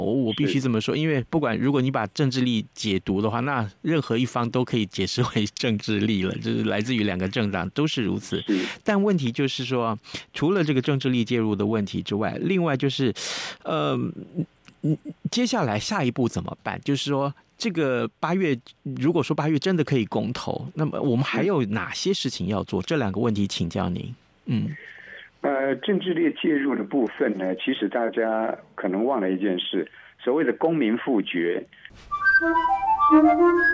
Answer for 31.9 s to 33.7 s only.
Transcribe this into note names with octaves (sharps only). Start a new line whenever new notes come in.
D6
G6
E4
B5
G5
A5
D6
D#4
F5
F4
G#6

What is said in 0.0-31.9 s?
我我必须这么说，因为不管如果你把政治力解读的话，那任何一方都可以解释为政治力了，就是来自于两个政党都是如此。但问题就是说，除了这个政治力介入的问题之外，另外就是，呃。嗯，接下来下一步怎么办？就是说，这个八月，如果说八月真的可以公投，那么我们还有哪些事情要做？这两个问题请教您。嗯，呃，政治力介入的部分呢，其实大家可能忘了一件事，所谓的公民复决，